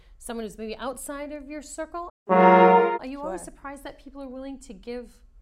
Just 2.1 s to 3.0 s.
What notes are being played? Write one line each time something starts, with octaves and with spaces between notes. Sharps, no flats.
F#3 G#3 F4 A#4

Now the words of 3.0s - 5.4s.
Are you always surprised that people are willing to give